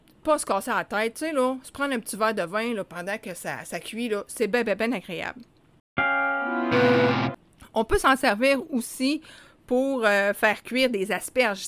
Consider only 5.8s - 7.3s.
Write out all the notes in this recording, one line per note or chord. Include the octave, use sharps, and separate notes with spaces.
C#4 G4 F5
B3 E4 F4
A2 C3 B4